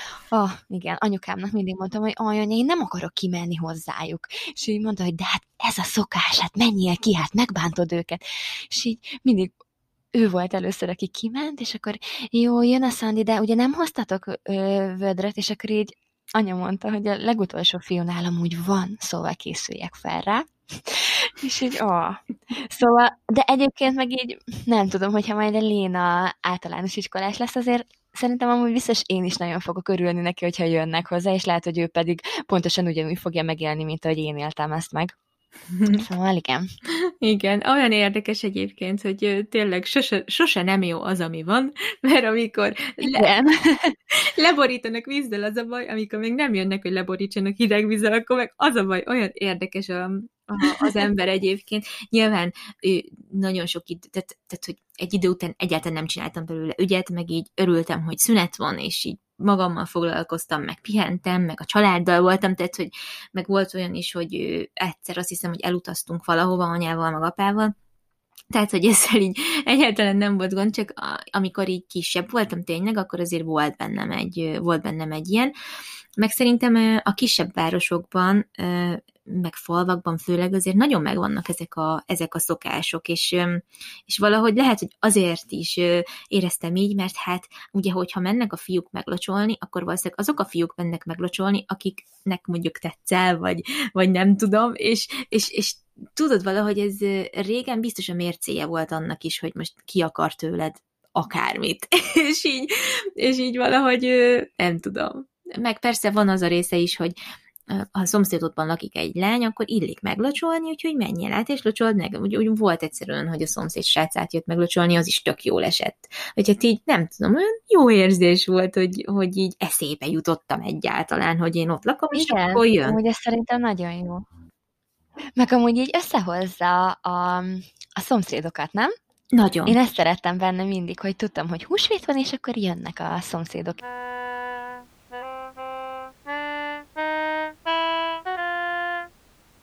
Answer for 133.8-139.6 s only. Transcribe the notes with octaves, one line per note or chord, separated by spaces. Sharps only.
B3
B3
C4
C4
D4
D#4
E4
F#4
F4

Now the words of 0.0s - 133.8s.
oh, igen, anyukámnak mindig mondtam, hogy olyan, én nem akarok kimenni hozzájuk. És így mondta, hogy de hát ez a szokás, hát menjél ki, hát megbántod őket. És így mindig ő volt először, aki kiment, és akkor jó, jön a Szandi, de ugye nem hoztatok ö, vödröt, és akkor így anya mondta, hogy a legutolsó fiúnál amúgy van, szóval készüljek fel rá. És így, ó. Szóval, de egyébként meg így nem tudom, hogyha majd a Léna általános iskolás lesz, azért szerintem amúgy biztos én is nagyon fogok örülni neki, hogyha jönnek hozzá, és lehet, hogy ő pedig pontosan ugyanúgy fogja megélni, mint ahogy én éltem ezt meg. Szóval igen. Igen, olyan érdekes egyébként, hogy tényleg sose, sose nem jó az, ami van, mert amikor le, leborítanak vízzel az a baj, amikor még nem jönnek, hogy leborítsanak hideg vízzel, akkor meg az a baj, olyan érdekes a, a, az ember egyébként. Nyilván ő nagyon sok idő, tehát, tehát, hogy egy idő után egyáltalán nem csináltam belőle ügyet, meg így örültem, hogy szünet van, és így magammal foglalkoztam, meg pihentem, meg a családdal voltam, tehát, hogy meg volt olyan is, hogy egyszer azt hiszem, hogy elutaztunk valahova anyával, meg apával, tehát, hogy ezzel így egyáltalán nem volt gond, csak amikor így kisebb voltam tényleg, akkor azért volt bennem egy, volt bennem egy ilyen. Meg szerintem a kisebb városokban meg falvakban főleg azért nagyon megvannak ezek a, ezek a szokások, és, és valahogy lehet, hogy azért is éreztem így, mert hát ugye, hogyha mennek a fiúk meglocsolni, akkor valószínűleg azok a fiúk mennek meglocsolni, akiknek mondjuk tetszel, vagy, vagy nem tudom, és, és, és tudod valahogy ez régen biztos a mércéje volt annak is, hogy most ki akar tőled akármit, és így, és így valahogy nem tudom. Meg persze van az a része is, hogy ha szomszédodban lakik egy lány, akkor illik meglocsolni, úgyhogy menjél át, és locsold meg. Úgy, úgy volt egyszerűen, hogy a szomszéd srácát jött meglocsolni, az is tök jól esett. Vagy hát így, nem tudom, olyan jó érzés volt, hogy, hogy így eszébe jutottam egyáltalán, hogy én ott lakom, és Igen, akkor jön. Ez szerintem nagyon jó. Meg amúgy így összehozza a, a szomszédokat, nem? Nagyon. Én ezt szerettem benne mindig, hogy tudtam, hogy húsvét van, és akkor jönnek a szomszédok,